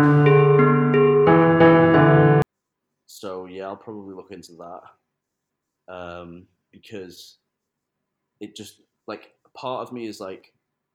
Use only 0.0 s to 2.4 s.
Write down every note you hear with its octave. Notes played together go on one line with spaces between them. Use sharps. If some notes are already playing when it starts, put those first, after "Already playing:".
Already playing: D3 D4
G#4
B3
G#4
E3 B4
E3 B4
D3 E5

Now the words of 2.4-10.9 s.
so yeah, I'll probably look into that. Um, because it just like part of me is like,